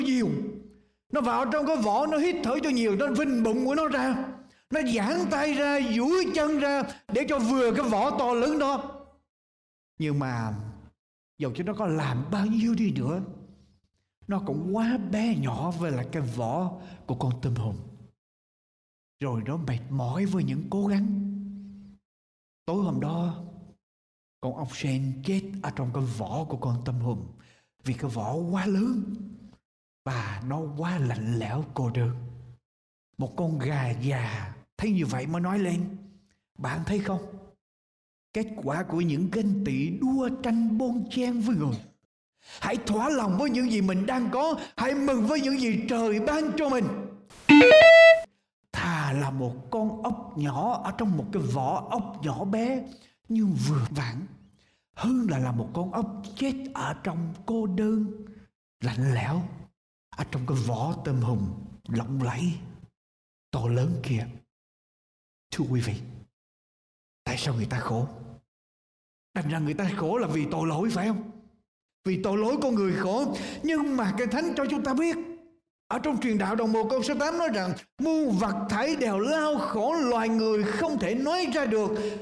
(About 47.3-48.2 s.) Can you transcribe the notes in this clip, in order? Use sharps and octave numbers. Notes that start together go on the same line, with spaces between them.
D4
B4
D#5
E5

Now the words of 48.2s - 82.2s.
Thà là một con ốc nhỏ Ở trong một cái vỏ ốc nhỏ bé Nhưng vừa vặn, Hơn là là một con ốc chết Ở trong cô đơn, Lạnh lẽo, Ở trong cái vỏ tôm hùm lộng lẫy, To lớn kia. Thưa quý vị, Tại sao người ta khổ? Thành ra người ta khổ là vì tội lỗi, phải không? Vì tội lỗi con người khổ. Nhưng mà cái thánh cho chúng ta biết, ở trong truyền đạo đồng một câu số 8 nói rằng muôn vật thảy đều lao khổ loài người không thể nói ra được.